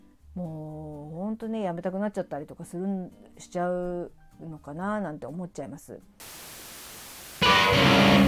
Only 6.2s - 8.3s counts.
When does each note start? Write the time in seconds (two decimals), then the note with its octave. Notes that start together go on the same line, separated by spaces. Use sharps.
7.43 B4 D5
7.73 C2 C#3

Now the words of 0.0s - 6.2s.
もうほんとねやめたくなっちゃったりとかするしちゃうのかななんて思っちゃいます。